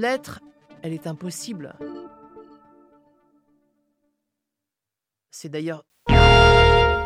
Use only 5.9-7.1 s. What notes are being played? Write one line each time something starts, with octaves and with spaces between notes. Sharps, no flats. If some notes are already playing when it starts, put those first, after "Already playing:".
D#1 D2 G#4 A#4 F5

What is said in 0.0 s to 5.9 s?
lettre, elle est impossible. C'est d'ailleurs